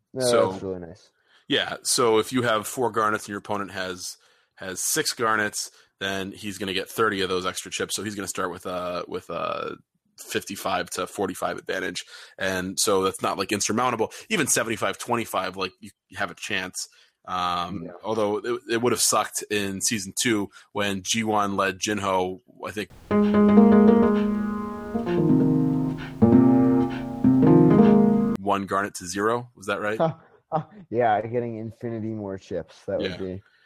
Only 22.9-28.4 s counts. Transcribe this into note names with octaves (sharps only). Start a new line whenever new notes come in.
G#3
G#3
G#3
A#3
G#3
A#3
G#3
A#3
F3
D#3
C3
D#3
A#2
C3
C3
D#3
F3
G#3
A#3
G#3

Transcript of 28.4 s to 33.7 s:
one Garnet to zero. Was that right? yeah, getting infinity more chips. That yeah. would be.